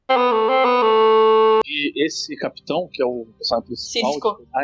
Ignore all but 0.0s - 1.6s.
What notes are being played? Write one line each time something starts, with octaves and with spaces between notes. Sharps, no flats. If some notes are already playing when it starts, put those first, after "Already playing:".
C4
B3
A3
C4
B3
A3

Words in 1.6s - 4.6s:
E esse capitão, que é o personagem principal, Cisco.